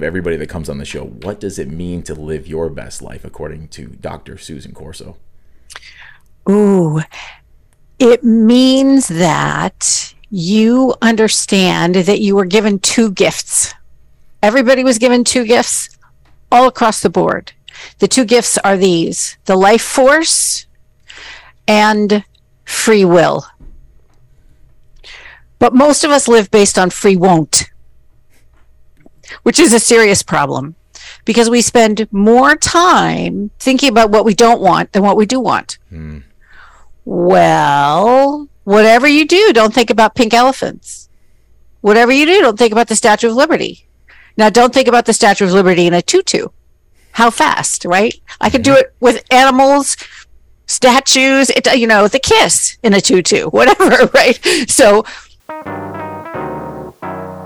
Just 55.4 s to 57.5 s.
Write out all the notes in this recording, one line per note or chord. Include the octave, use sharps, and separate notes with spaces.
D#4
G2 D#3 F#3 D4
E4
D#4
E4
D2 C3 D#3 F#3 D#4
F#2 D#3 F#3 E4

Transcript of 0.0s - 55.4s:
everybody that comes on the show: What does it mean to live your best life, according to Dr. Susan Corso? Ooh, it means that you understand that you were given two gifts. Everybody was given two gifts all across the board. The two gifts are these the life force and free will. But most of us live based on free won't, which is a serious problem because we spend more time thinking about what we don't want than what we do want. Mm. Well, whatever you do, don't think about pink elephants. Whatever you do, don't think about the Statue of Liberty. Now, don't think about the Statue of Liberty in a tutu. How fast, right? I could do mm-hmm. it with animals, statues, it, you know, the kiss in a tutu, whatever, right? So